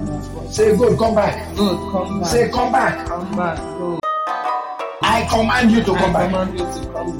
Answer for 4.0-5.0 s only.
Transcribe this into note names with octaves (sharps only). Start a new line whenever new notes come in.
D#5
F3 F#3 B3 G4
D3 F#4 D#5 B5
A#4 C#5 E5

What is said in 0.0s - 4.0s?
Say good, come back. Good, come back. Say come back. come back. Good.